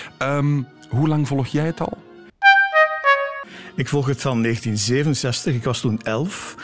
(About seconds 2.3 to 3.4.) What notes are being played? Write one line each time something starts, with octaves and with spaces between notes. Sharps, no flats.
G5
D#5
C#5